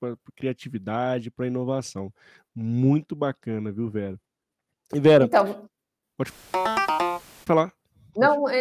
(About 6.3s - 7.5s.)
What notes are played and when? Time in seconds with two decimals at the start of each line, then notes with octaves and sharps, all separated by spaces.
6.54 F#3
6.65 A3
6.77 G4
6.88 D#3
7.00 F3